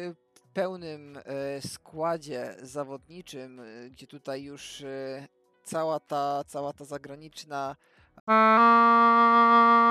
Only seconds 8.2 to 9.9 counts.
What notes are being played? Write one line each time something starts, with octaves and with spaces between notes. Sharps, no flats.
A3
A#3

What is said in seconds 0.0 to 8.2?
pełnym e, składzie zawodniczym, e, gdzie tutaj już e, cała ta, cała ta zagraniczna,